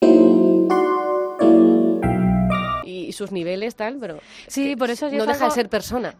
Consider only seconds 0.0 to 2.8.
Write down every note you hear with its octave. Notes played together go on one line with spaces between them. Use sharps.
F#3 G#3 A#3 D#4 E4 C5
F#4 D5 F#5 C6
F#3 G#3 A#3 E4 C#5 D5
B1 E5 F5 G5
D#5 D6 F6 A#6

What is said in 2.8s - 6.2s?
y, sus niveles, tal, pero sí, por eso no deja de ser persona.